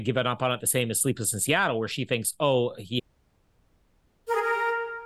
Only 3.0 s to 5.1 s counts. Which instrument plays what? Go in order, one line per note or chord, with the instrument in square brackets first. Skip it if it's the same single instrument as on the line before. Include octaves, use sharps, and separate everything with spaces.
[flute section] A#4
G#4
A#4